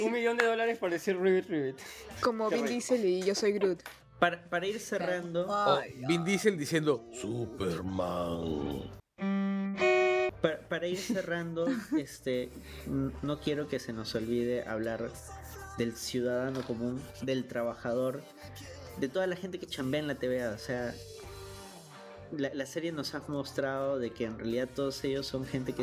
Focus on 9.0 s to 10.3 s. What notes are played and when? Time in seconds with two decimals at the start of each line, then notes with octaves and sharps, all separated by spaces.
9.18 G3
9.76 F#4 D#5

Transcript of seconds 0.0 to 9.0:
un millón de dólares por decir Ribbit Ribbit. Como Vin Diesel y yo soy Groot. para, para ir cerrando. O Vin Diesel diciendo Superman.